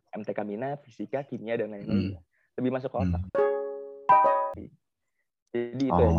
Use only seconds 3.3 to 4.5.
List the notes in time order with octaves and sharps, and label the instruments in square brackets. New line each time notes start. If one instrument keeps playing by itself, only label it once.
[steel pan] G#4 C#5
[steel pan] D#5 G5 [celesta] B5
[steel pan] C#5 D#5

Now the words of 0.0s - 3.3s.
MTK Minat, fisika, kimia dan lain-lain. Lebih masuk ke otak Hmm.